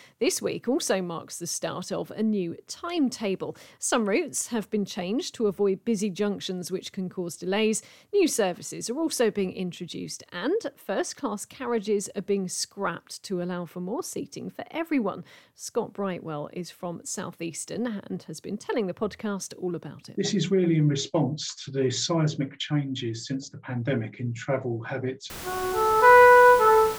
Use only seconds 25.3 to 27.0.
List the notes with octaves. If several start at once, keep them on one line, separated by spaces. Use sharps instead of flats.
F#4
A4
B4
A4